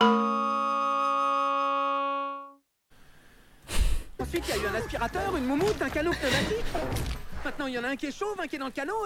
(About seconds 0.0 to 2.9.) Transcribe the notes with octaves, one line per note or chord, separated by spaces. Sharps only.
A3 C#4 A#4 B5 D#6